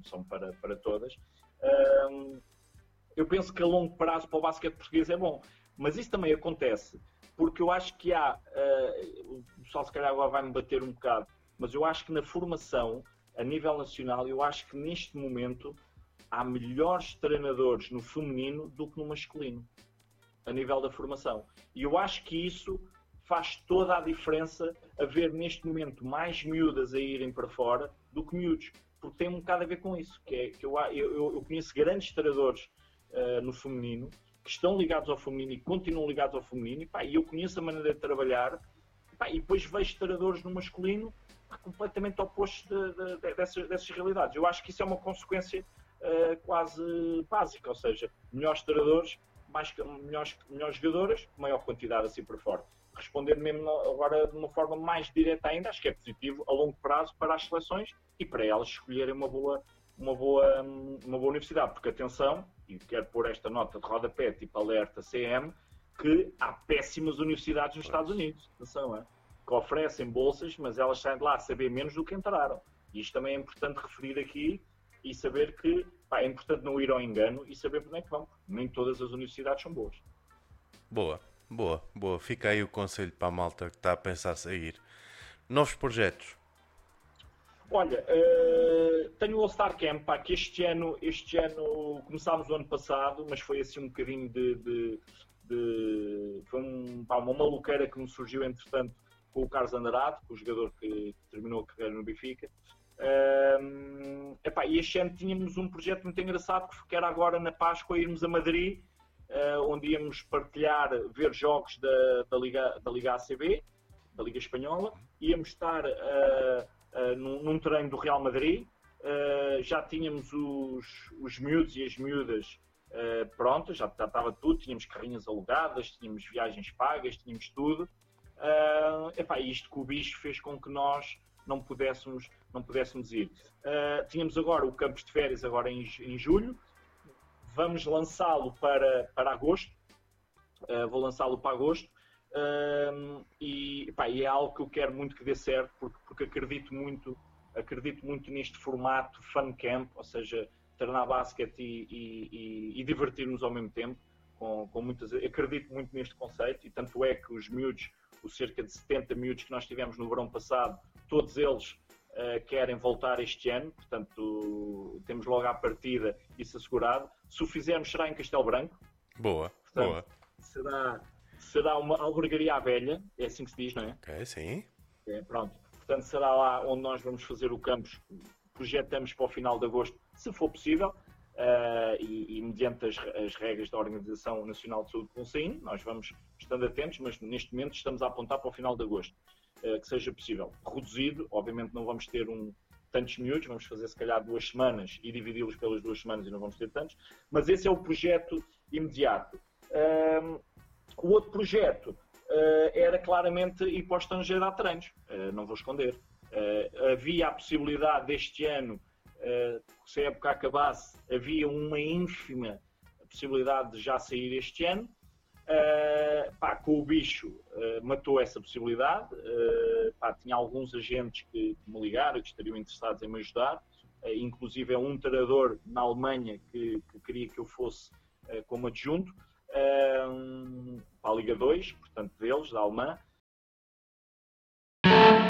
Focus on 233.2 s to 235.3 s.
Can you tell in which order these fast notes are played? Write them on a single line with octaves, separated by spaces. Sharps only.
F#3 A4 A3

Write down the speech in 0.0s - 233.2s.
são para, para todas, uh, eu penso que a longo prazo para o basquete português é bom. Mas isso também acontece porque eu acho que há, uh, o pessoal se calhar agora vai-me bater um bocado, mas eu acho que na formação, a nível nacional, eu acho que neste momento há melhores treinadores no feminino do que no masculino, a nível da formação. E eu acho que isso faz toda a diferença haver neste momento mais miúdas a irem para fora do que miúdos, porque tem um bocado a ver com isso, que, é, que eu, eu, eu conheço grandes treinadores uh, no feminino que estão ligados ao feminino e continuam ligados ao feminino, e, pá, eu conheço a maneira de trabalhar, e, pá, e depois vejo treinadores no masculino completamente opostos de, de, de, dessas, dessas, realidades. Eu acho que isso é uma consequência uh, quase básica, ou seja, melhores treinadores, mais, melhores, melhores jogadoras, maior quantidade assim por fora. Responder mesmo agora de uma forma mais direta ainda, acho que é positivo a longo prazo para as seleções e para elas escolherem uma boa, uma boa, uma boa universidade, porque atenção, e quero pôr esta nota de rodapé, tipo alerta CM, que há péssimas universidades nos Estados Unidos, atenção, é? que oferecem bolsas, mas elas saem de lá a saber menos do que entraram. E isto também é importante referir aqui e saber que pá, é importante não ir ao engano e saber para onde é que vão. Nem todas as universidades são boas. Boa, boa, boa. Fica aí o conselho para a malta que está a pensar sair. Novos projetos. Olha, uh, tenho o All-Star Camp, pá, que este ano, este ano começámos o ano passado, mas foi assim um bocadinho de. de, de foi um, pá, uma maluqueira que me surgiu, entretanto, com o Carlos Andrade, com o jogador que terminou a carreira no Benfica. Uh, epá, e este ano tínhamos um projeto muito engraçado que era agora na Páscoa irmos a Madrid, uh, onde íamos partilhar, ver jogos da, da, Liga, da Liga ACB, da Liga Espanhola, íamos estar. Uh, uh, num, num, treino do Real Madrid. Uh, já tínhamos os, os miúdos e as miúdas uh, prontas, já, estava tudo, tínhamos carrinhas alugadas, tínhamos viagens pagas, tínhamos tudo. Uh, epá, isto que o bicho fez com que nós não pudéssemos, não pudéssemos ir. Uh, tínhamos agora o campus de férias agora em, em julho, vamos lançá-lo para, para agosto, uh, vou lançá-lo para agosto, um, e, pá, e, é algo que eu quero muito que dê certo, porque, porque acredito muito acredito muito neste formato fun camp, ou seja, treinar basquete e, e, e divertir-nos ao mesmo tempo. Com, com, muitas, acredito muito neste conceito e tanto é que os miúdos, os cerca de 70 miúdos que nós tivemos no verão passado, todos eles uh, querem voltar este ano, portanto temos logo à partida isso assegurado. Se o fizermos será em Castelo Branco. Boa, portanto, boa. Será, será uma albergaria à velha, é assim que se diz, não é? Ok, sim. É, pronto. Portanto, será lá onde nós vamos fazer o campus, projetamos para o final de agosto, se for possível, uh, e, e, mediante as, as, regras da Organização Nacional de Saúde Consaín, nós vamos estando atentos, mas neste momento estamos a apontar para o final de agosto, uh, que seja possível. Reduzido, obviamente não vamos ter um, tantos minutos, vamos fazer se calhar duas semanas e dividi-los pelas duas semanas e não vamos ter tantos, mas esse é o projeto imediato. Uh, o outro projeto uh, era claramente ir para o estrangeiro a treinos, uh, não vou esconder. Uh, havia a possibilidade deste ano, se a época acabasse, havia uma ínfima possibilidade de já sair este ano. Pá, com o bicho matou essa possibilidade. Pá, tinha alguns agentes que, me ligaram que estariam interessados em me ajudar. inclusive é um treinador na Alemanha que, que queria que eu fosse como adjunto para a Liga 2, portanto, deles, da Alemã.